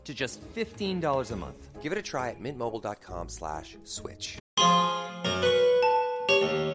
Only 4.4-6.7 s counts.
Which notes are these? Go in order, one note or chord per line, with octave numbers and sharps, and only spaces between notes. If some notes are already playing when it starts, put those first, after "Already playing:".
F3 F4 G#4 C6
F#2 A#4
B4 C#6
A5
G4 C#5
D#2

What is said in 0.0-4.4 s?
to just $15 a month. Give it a try at mintmobile.com slash switch.